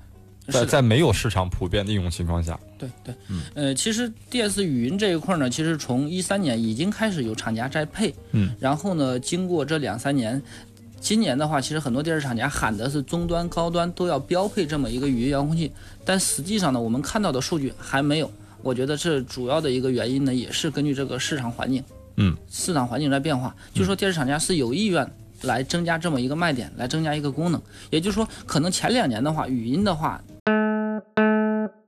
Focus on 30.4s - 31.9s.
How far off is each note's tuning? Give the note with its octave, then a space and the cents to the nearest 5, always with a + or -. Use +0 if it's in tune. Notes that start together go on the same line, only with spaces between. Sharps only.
A3 -40
A3 -35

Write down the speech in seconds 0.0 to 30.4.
在在没有市场普遍应用情况下，对对，嗯，呃，其实 D S 语音这一块呢，其实从一三年已经开始有厂家在配，嗯，然后呢，经过这两三年，今年的话，其实很多电视厂家喊的是中端、高端都要标配这么一个语音遥控器，但实际上呢，我们看到的数据还没有。我觉得这主要的一个原因呢，也是根据这个市场环境，嗯，市场环境在变化，就说电视厂家是有意愿来增加这么一个卖点，来增加一个功能，也就是说，可能前两年的话，语音的话。